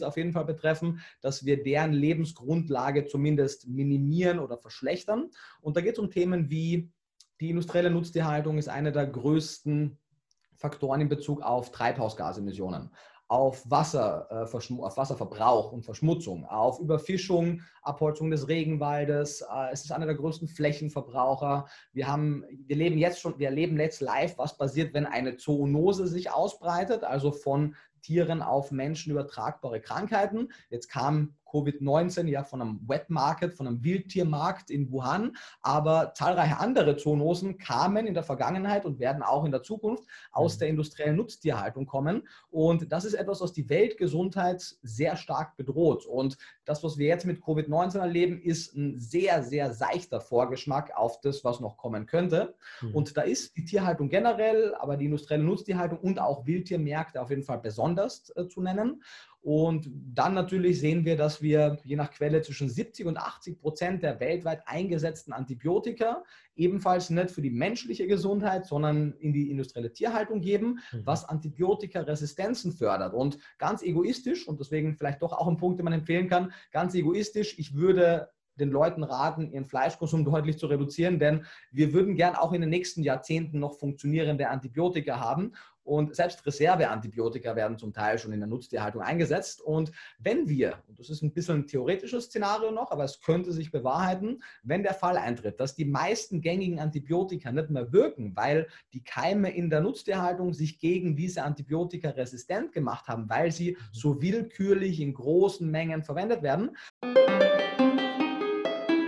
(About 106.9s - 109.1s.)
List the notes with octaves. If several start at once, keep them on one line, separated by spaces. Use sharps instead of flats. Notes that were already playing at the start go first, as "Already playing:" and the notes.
B3
C5
G3
D5
G4
C4
G4
D#4
G#4
E5
E4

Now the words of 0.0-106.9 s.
auf jeden Fall betreffen, dass wir deren Lebensgrundlage zumindest minimieren oder verschlechtern. Und da geht es um Themen wie die industrielle Nutztierhaltung ist eine der größten Faktoren in Bezug auf Treibhausgasemissionen. Auf, Wasser, äh, auf Wasserverbrauch und Verschmutzung, auf Überfischung, Abholzung des Regenwaldes. Äh, es ist einer der größten Flächenverbraucher. Wir, haben, wir leben jetzt schon, wir erleben jetzt live, was passiert, wenn eine Zoonose sich ausbreitet, also von Tieren auf Menschen übertragbare Krankheiten. Jetzt kam Covid-19 ja von einem Wet Market, von einem Wildtiermarkt in Wuhan, aber zahlreiche andere Zoonosen kamen in der Vergangenheit und werden auch in der Zukunft aus mhm. der industriellen Nutztierhaltung kommen. Und das ist etwas, was die Weltgesundheit sehr stark bedroht. Und das, was wir jetzt mit Covid-19 erleben, ist ein sehr, sehr seichter Vorgeschmack auf das, was noch kommen könnte. Mhm. Und da ist die Tierhaltung generell, aber die industrielle Nutztierhaltung und auch Wildtiermärkte auf jeden Fall besonders äh, zu nennen. Und dann natürlich sehen wir, dass wir je nach Quelle zwischen 70 und 80 Prozent der weltweit eingesetzten Antibiotika ebenfalls nicht für die menschliche Gesundheit, sondern in die industrielle Tierhaltung geben, mhm. was Antibiotikaresistenzen fördert. Und ganz egoistisch, und deswegen vielleicht doch auch ein Punkt, den man empfehlen kann, ganz egoistisch, ich würde den Leuten raten, ihren Fleischkonsum deutlich zu reduzieren, denn wir würden gern auch in den nächsten Jahrzehnten noch funktionierende Antibiotika haben. Und selbst Reserveantibiotika werden zum Teil schon in der Nutztierhaltung eingesetzt. Und wenn wir, und das ist ein bisschen ein theoretisches Szenario noch, aber es könnte sich bewahrheiten, wenn der Fall eintritt, dass die meisten gängigen Antibiotika nicht mehr wirken, weil die Keime in der Nutztierhaltung sich gegen diese Antibiotika resistent gemacht haben, weil sie mhm. so willkürlich in großen Mengen verwendet werden,